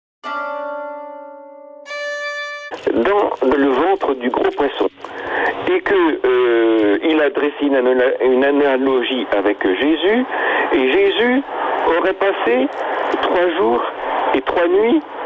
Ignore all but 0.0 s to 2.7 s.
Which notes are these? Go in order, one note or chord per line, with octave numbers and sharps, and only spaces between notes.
C#4 D4 D5
D5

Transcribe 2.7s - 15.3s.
dans le ventre du gros poisson et que euh, il a dressé une, analogie avec Jésus et Jésus aurait passé trois jours et trois nuits